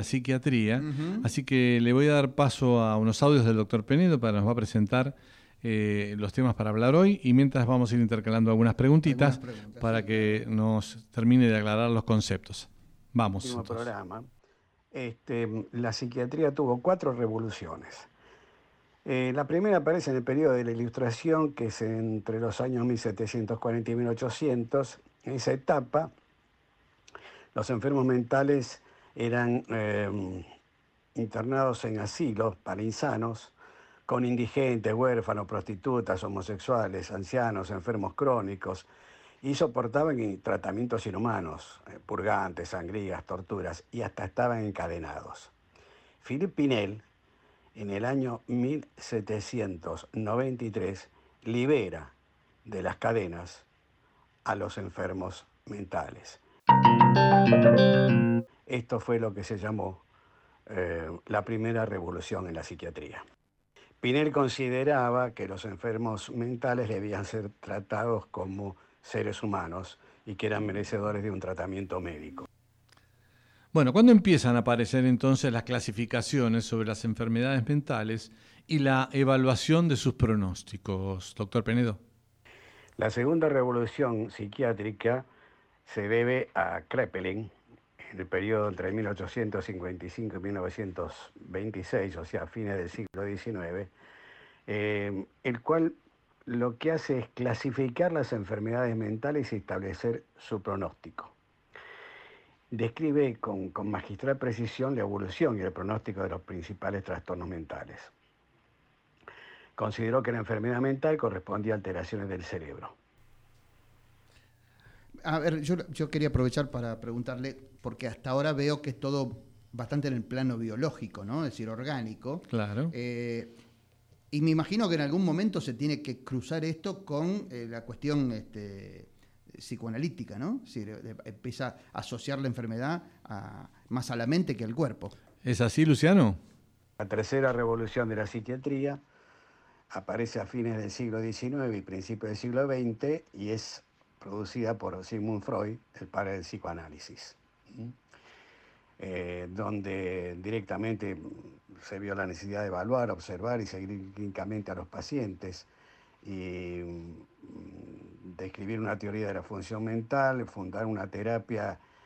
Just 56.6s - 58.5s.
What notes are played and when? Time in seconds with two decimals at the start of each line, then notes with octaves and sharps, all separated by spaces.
56.69 C2 A#5
56.85 A#2 A#5
57.00 C2 A#5
57.16 G3 A5
57.31 C2 G5
57.47 A#2
57.52 D#5
57.63 C2 D5
57.73 C5
57.78 G3
57.94 C2
58.09 A#2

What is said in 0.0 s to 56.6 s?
la psiquiatría. Así que le voy a dar paso a unos audios del doctor Penedo para nos va a presentar eh, los temas para hablar hoy y mientras vamos a ir intercalando algunas preguntitas para que nos termine de aclarar los conceptos. Vamos. programa. Este, la psiquiatría tuvo cuatro revoluciones. Eh, la primera aparece en el periodo de la Ilustración, que es entre los años 1740 y 1800. En esa etapa, los enfermos mentales eran eh, internados en asilos para insanos, con indigentes, huérfanos, prostitutas, homosexuales, ancianos, enfermos crónicos, y soportaban tratamientos inhumanos, eh, purgantes, sangrías, torturas, y hasta estaban encadenados. Philippe Pinel, en el año 1793 libera de las cadenas a los enfermos mentales.